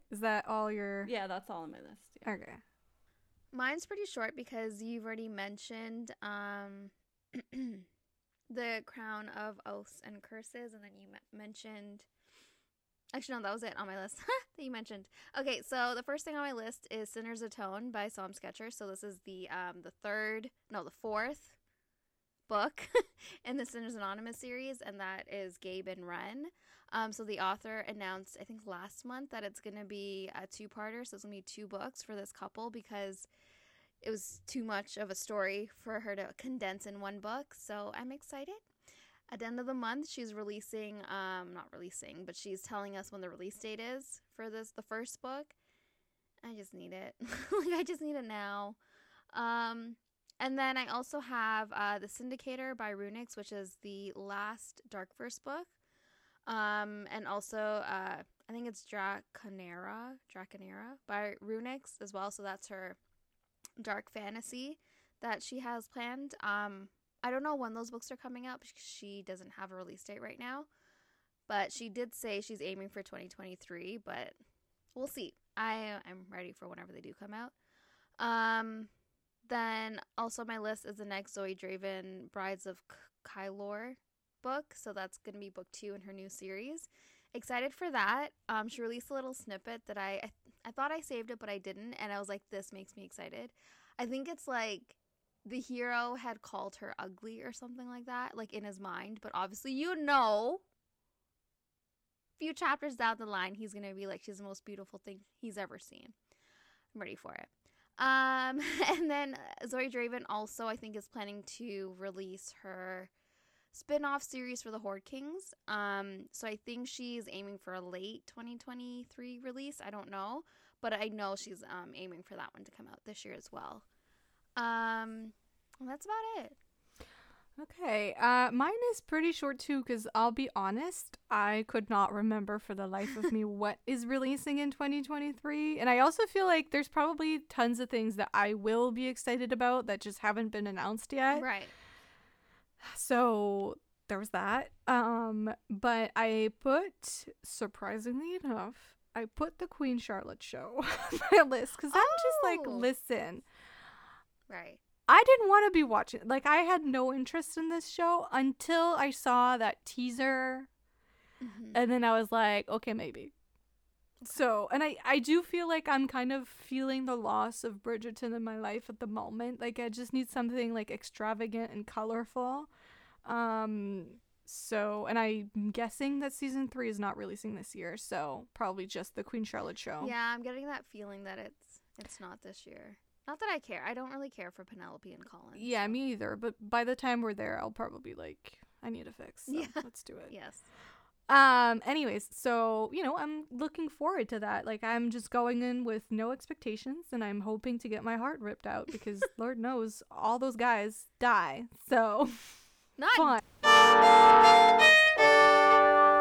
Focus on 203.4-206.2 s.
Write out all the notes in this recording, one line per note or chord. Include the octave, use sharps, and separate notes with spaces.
G3 A#3 D4 A4 D5
F5
F5
D#5
D4 G4 A4 D5